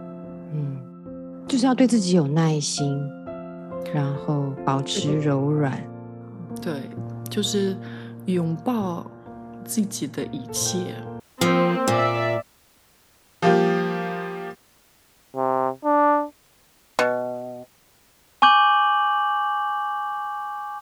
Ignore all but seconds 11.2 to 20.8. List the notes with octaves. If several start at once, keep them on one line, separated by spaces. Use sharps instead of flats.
F3 A#3 C4
A#2 D5 E5
F3 G3 A#3 F4 G4
C3
D4
B2
G#5 C#6 D6 G6 F#7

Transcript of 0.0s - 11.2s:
嗯。就是要对自己有耐心，然后保持柔软。对，就是拥抱自己的一切。